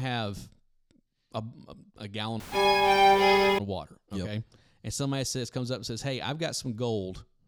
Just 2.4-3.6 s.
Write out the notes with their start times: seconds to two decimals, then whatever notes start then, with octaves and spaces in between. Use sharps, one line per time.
2.53 G3 G#5
2.86 G5
3.19 G#4